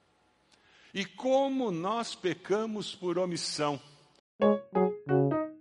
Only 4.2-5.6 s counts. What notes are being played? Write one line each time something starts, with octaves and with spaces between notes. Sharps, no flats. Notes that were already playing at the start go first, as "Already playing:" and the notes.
G#3 C#5
F#3 G#4
C#3 F#4
D#4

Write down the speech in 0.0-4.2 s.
E como nós pecamos por omissão?